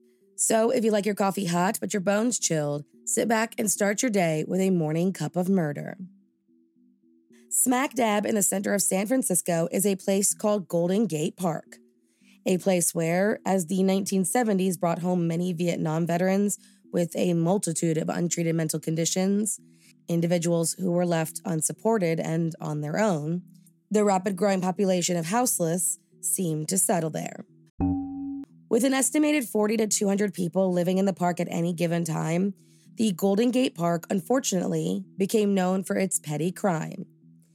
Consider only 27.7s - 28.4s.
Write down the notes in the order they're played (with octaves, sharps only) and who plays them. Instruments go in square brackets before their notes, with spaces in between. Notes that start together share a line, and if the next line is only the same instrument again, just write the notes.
[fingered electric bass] F2 [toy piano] C#4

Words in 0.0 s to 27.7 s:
So, if you like your coffee hot but your bones chilled, sit back and start your day with a morning cup of murder. Smack dab in the center of San Francisco is a place called Golden Gate Park, a place where, as the 1970s brought home many Vietnam veterans with a multitude of untreated mental conditions, individuals who were left unsupported and on their own, the rapid growing population of houseless seemed to settle there.